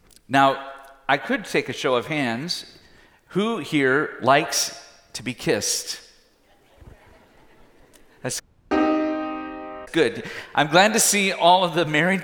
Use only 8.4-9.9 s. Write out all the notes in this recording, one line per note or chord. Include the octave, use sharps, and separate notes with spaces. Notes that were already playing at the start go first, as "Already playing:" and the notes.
C4 D#4 G4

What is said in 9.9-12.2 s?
good. I'm glad to see all of the married